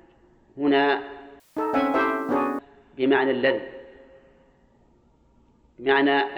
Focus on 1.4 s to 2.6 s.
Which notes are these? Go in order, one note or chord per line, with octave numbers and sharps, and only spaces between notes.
D#4 A4
C4 C#4 E5 F#5 G#5
E4 G4 A4 C5 E5
B3 C#4 D4 F#4 G#4